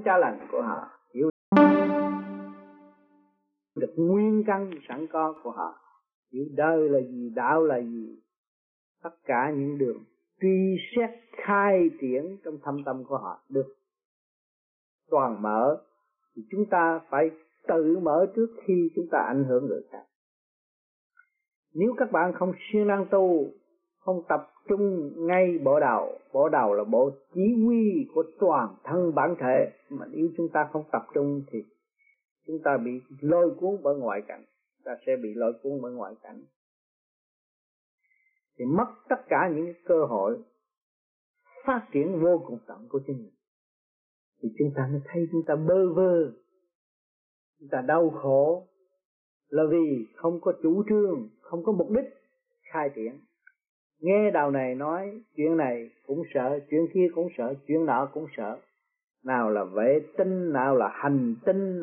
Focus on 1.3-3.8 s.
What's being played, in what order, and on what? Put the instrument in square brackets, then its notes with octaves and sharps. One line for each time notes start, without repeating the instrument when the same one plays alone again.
[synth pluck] G3 D4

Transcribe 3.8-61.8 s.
được nguyên căn sẵn có của họ, hiểu đời là gì, đạo là gì, tất cả những đường truy xét, khai triển trong thâm tâm của họ được toàn mở, thì chúng ta phải tự mở trước khi chúng ta ảnh hưởng người khác nếu các bạn không siêng năng tu, không tập trung ngay bộ đầu bộ đầu là bộ chỉ huy của toàn thân bản thể, mà nếu chúng ta không tập trung thì chúng ta bị lôi cuốn bởi ngoại cảnh, ta sẽ bị lôi cuốn bởi ngoại cảnh. Thì mất tất cả những cơ hội phát triển vô cùng tận của chính mình. Thì chúng ta mới thấy chúng ta bơ vơ chúng ta đau khổ là vì không có chủ trương, không có mục đích khai triển. Nghe đầu này nói, chuyện này cũng sợ, chuyện kia cũng sợ, chuyện nọ cũng sợ. Nào là vệ tinh, nào là hành tinh,